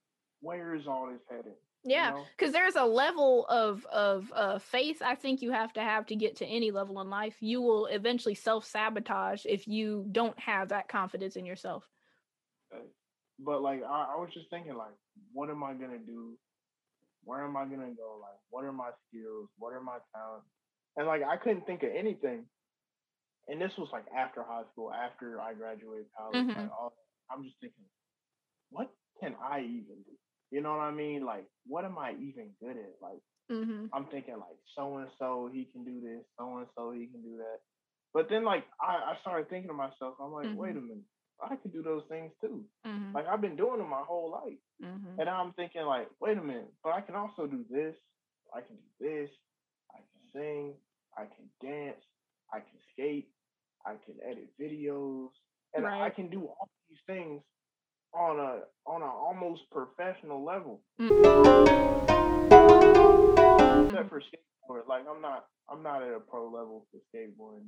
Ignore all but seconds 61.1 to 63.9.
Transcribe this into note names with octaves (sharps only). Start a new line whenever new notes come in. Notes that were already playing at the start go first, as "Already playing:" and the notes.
Already playing: F#4 G#4
D4 E4
C4 D4
C#4 D#4
D#4 F4
E4 F#4 G#4
F4
F#4
F4 G4
E4 F#4
C4 D4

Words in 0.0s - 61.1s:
where is all this headed? Yeah, because you know? there's a level of of uh, faith I think you have to have to get to any level in life. You will eventually self sabotage if you don't have that confidence in yourself. But like I, I was just thinking, like, what am I gonna do? Where am I gonna go? Like, what are my skills? What are my talents? And like, I couldn't think of anything. And this was like after high school, after I graduated college. Mm-hmm. Like, all, I'm just thinking, what can I even do? You know what I mean? Like, what am I even good at? Like, mm-hmm. I'm thinking like so and so he can do this, so and so he can do that. But then like I, I started thinking to myself, I'm like, mm-hmm. wait a minute, I could do those things too. Mm-hmm. Like I've been doing them my whole life. Mm-hmm. And I'm thinking like, wait a minute, but I can also do this. I can do this. I can sing. I can dance. I can skate. I can edit videos. And right. I can do all these things on a on an almost professional level, mm-hmm.